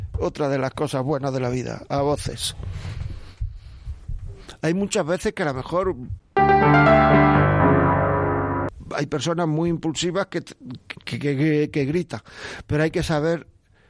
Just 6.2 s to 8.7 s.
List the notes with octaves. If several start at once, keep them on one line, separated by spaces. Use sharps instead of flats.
D2 G4
G4
D3 G3 A4
F5
D2 E5
D3 G3
G1
F2 C#3